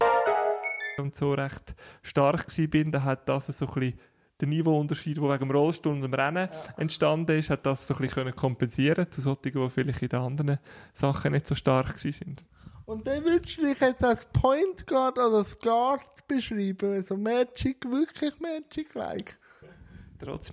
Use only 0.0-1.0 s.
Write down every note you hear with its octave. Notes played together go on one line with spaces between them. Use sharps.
A#4 C5 D5 F5 A5 A#5
G#4 D#5 E5 F#5
C#7
A6 C7